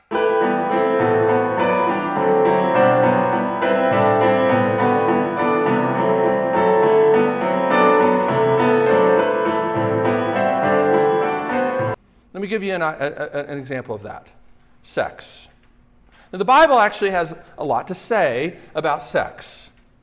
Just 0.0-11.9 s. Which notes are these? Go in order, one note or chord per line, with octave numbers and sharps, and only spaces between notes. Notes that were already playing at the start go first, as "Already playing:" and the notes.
A3 E4 G4 B4
E3 G3 B3
A3 C4 E4
A2 E3 B3 F#4 A4
B3 F#4 C5
F#3 B3 E4 B4 D5
E3 G3 D4 G4
D3 F#3 A3 C4
F#3 C4 E4 G4
B2 G3 D4 F#4 C5
F#3 B3 E4
G3 B3 E4
G3 C4 E4 B4 E5
A2 G3 D4 A4 E5
G3 C4 E4 G4
A2 G3 B3
D3 G3 B3 F#4 B4
E3 G3 B3 E4
E3 B3 D4 A4 D5
C3 E3 G3 B3
F#3 A3 C4 E4
E3 G3 C4
F#3 A3 E4 A4
D3 A3 E4
G3 B3 E4
F#3 C4 E4
F#3 B3 D4 A4 D5
F#3 B3 D4
C3 E3 A3 E4
B3 E4 A4
F#3 A3 D4 A4 C5
A3 E4 B4
E3 A3 E4 A4
A2 E3 G3 C4
B3 E4 G4
G3 C4 F#4 C5 E5
D3 G3 D4 G4 C5
E3 A3 E4
A3 D4 F#4 A4 D5
B3 F#4 C5
A2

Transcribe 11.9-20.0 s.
Let me give you an, a, an example of that sex. Now, the Bible actually has a lot to say about sex